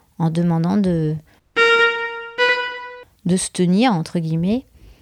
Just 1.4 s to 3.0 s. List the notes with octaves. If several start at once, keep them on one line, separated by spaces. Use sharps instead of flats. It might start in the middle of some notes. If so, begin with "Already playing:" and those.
A#4
B4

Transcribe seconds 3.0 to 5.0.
se tenir, entre guillemets,